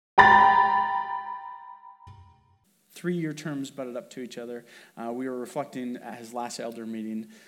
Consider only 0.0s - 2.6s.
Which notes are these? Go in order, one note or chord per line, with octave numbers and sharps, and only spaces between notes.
G5 A#5 B5 A6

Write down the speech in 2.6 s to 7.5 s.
three year terms butted up to each other. Uh, we were reflecting at his last elder meeting.